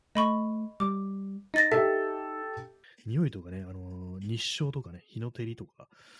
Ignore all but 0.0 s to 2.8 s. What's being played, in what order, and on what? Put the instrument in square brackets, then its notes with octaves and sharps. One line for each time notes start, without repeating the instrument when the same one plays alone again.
[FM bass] A3 [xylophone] D#5 B5 C#6
[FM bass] G3 [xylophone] D6
[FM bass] D#4 [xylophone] D#5 A6 A#6
[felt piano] G4 A4 [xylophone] E5